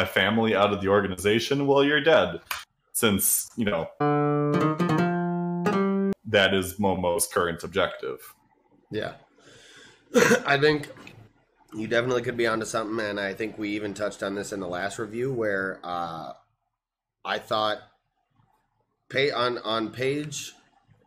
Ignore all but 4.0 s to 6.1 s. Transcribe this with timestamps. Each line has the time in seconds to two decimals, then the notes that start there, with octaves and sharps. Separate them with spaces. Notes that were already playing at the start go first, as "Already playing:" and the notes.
Already playing: D3
4.54 F3
4.61 D#3
4.80 F3
4.89 D#3
4.98 F3
5.66 G#3
5.73 G3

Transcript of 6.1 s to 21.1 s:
that is momo's current objective Yeah. I think you definitely could be onto something, and I think we even touched on this in the last review where uh, I thought pay on on page